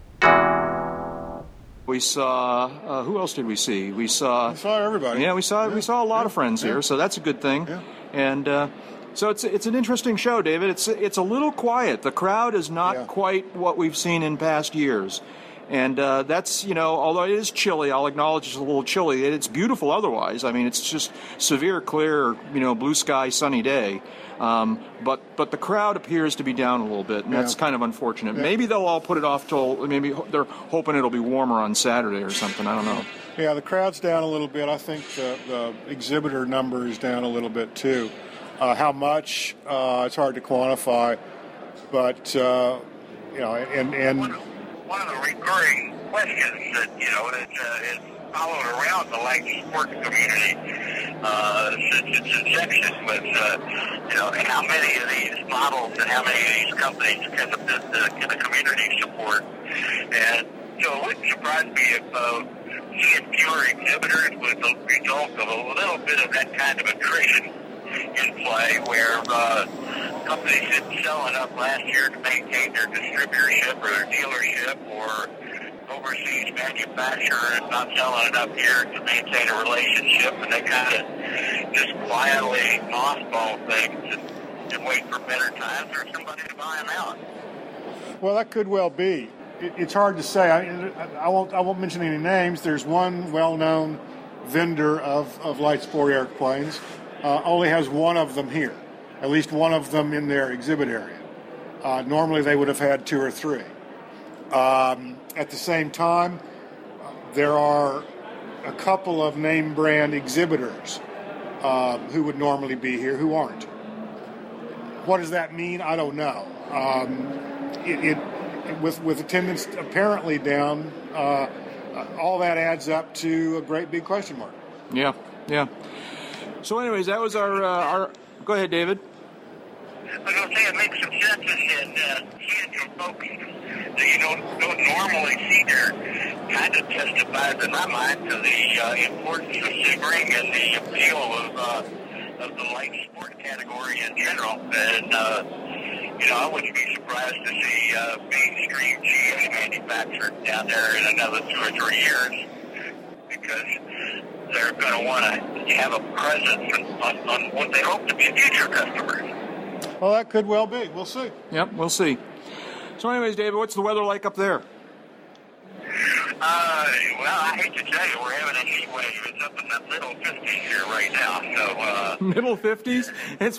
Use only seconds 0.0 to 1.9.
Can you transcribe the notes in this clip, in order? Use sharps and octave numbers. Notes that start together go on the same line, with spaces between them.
E2 C3 E3 G#3 F#4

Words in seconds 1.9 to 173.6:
we saw uh, who else did we see? We saw I saw everybody. yeah, we saw we saw a lot of friends yeah. here, so that's a good thing. Yeah. And uh, so it's it's an interesting show, David. It's it's a little quiet. The crowd is not Yeah. quite what we've seen in past years. And uh, that's, you know, although it is chilly, I'll acknowledge it's a little chilly. It's beautiful otherwise. I mean, it's just severe, clear, you know, blue sky, sunny day. Um, but but the crowd appears to be down a little bit, and that's kind of unfortunate. Maybe they'll all put it off till maybe ho- they're hoping it'll be warmer on Saturday or something. I don't know. Yeah, the crowd's down a little bit. I think the, the exhibitor number is down a little bit too. Uh, how much? Uh, it's hard to quantify, but uh, you know, and One and of, one of the recurring questions that you know that uh, is followed around the light sports community uh, since its inception was, uh, you know, how many of these models and how many of these companies can the, the, can the community support? And so it wouldn't surprise me if uh, seeing fewer exhibitors was the result of a little bit of that kind of attrition in play where uh, companies didn't sell enough last year to maintain their distributorship or their dealership or overseas manufacturer is not selling enough here to maintain a relationship and they kind of just quietly mothball things and, and wait for better times or somebody to buy them out. well, that could well be. It, it's hard to say. I, I won't I won't mention any names. There's one well-known vendor of of light sport airplanes. Uh, only has one of them here, at least one of them in their exhibit area. Uh, normally, they would have had two or three. Um, at the same time, there are a couple of name brand exhibitors uh, who would normally be here who aren't. What does that mean? I don't know. Um, it, it with with attendance apparently down, uh, all that adds up to a great big question mark. Yeah, yeah. So, anyways, that was our uh, our. Go ahead, David. I was to say it makes some sense in uh, seeing some folks that you don't, don't normally see there kind of testifies in my mind to the uh, importance of Sebring and the appeal of, uh, of the light sport category in general. And, uh, you know, I wouldn't be surprised to see uh, mainstream GM manufactured down there in another two or three years because they're going to want to have a presence on, on what they hope to be future customers. Well, that could well be. We'll see. Yep, we'll see. So, anyways, David, what's the weather like up there? Uh, well, I hate to tell you, we're having a heat wave. It's up in the middle 50s here right now. So, uh, Middle 50s? It's